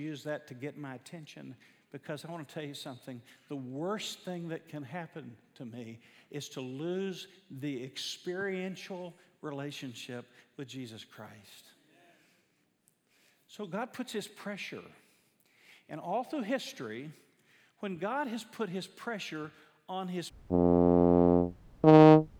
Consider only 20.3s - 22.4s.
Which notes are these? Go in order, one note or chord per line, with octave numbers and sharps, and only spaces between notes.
F2
D#3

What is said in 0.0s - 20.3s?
used that to get my attention because I want to tell you something. The worst thing that can happen to me is to lose the experiential relationship with Jesus Christ. So God puts His pressure. And all through history, when God has put His pressure on his